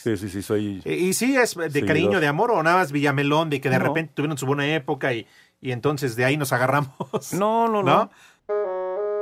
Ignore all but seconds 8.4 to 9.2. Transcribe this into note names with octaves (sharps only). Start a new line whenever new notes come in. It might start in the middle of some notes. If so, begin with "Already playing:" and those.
G#3
F#3
G#3